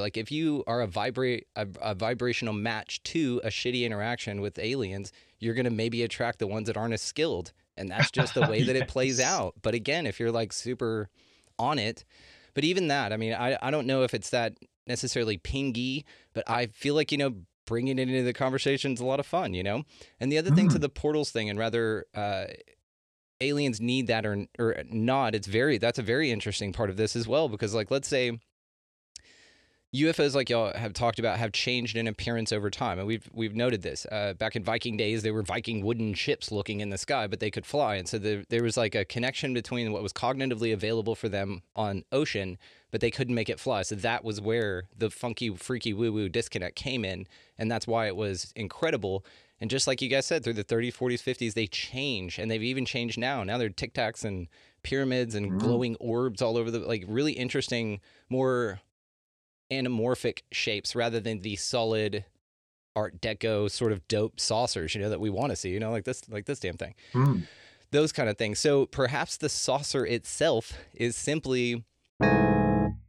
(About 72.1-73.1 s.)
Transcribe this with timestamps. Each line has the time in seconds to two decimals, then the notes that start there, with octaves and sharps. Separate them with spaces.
72.20 C2 G#2 E3 A3 G#5 A#6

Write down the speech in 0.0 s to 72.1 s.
Like if you are a vibrate a, a, vibrational match to a shitty interaction with aliens, you're gonna maybe attract the ones that aren't as skilled, and that's just the way yes. that it plays out. But again, if you're like super on it, but even that, I mean, I I don't know if it's that necessarily pingy, but I feel like you know bringing it into the conversation is a lot of fun, you know. And the other mm. thing to mm. the portals thing, and rather. Uh, aliens need that or or not, it's very that's a very interesting part of this as well because like let's say UFOs, like y'all have talked about, have changed in appearance over time, and we've we've noted this. Uh, back in Viking days, they were Viking wooden ships looking in the sky, but they could fly, and so there, there was like a connection between what was cognitively available for them on ocean, but they couldn't make it fly. So that was where the funky, freaky, woo woo disconnect came in, and that's why it was incredible. And just like you guys said, through the 30s, 40s, 50s, they change, and they've even changed now. Now they're tic tacs and pyramids and glowing orbs all over the like really interesting, more anamorphic shapes rather than the solid art deco sort of dope saucers you know that we want to see you know like this like this damn thing Mm. those kind of things so perhaps the saucer itself is simply